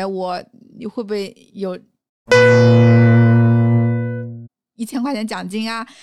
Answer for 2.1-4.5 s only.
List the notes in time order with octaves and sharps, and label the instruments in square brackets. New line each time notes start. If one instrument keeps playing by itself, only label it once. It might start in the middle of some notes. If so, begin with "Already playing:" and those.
[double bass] A#2 [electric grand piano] B4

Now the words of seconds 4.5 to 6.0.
一千块钱奖金啊！